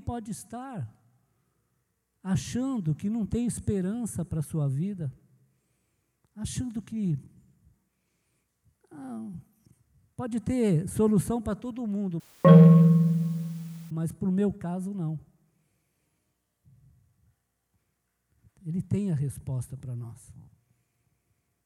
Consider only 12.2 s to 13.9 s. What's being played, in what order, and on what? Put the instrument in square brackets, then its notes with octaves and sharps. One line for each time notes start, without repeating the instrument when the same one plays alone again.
[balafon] E3 F#3 A#4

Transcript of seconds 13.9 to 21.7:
mas para o meu caso não. Ele tem a resposta para nós.